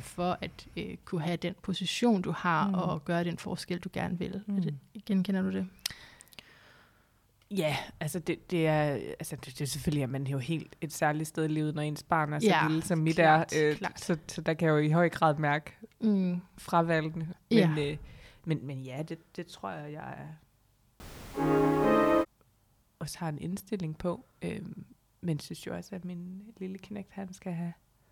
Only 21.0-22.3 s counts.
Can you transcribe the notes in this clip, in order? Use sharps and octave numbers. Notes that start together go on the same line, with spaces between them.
D#3 C#4 F4 G#4
A3 D4 E4 A4 C5 D#5